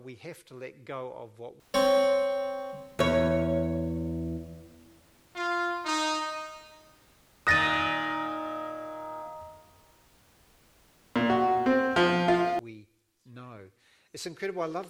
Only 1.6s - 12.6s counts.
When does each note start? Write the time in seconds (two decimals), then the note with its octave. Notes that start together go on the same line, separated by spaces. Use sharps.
1.74 C4 C#5
2.99 E2 C#5
5.35 F4
5.85 D#4
7.47 A#2 D#3 D#6 F#6 A6 A#6 D#7
11.16 A#2
11.30 F#4
11.66 C4
11.96 F3
12.28 F4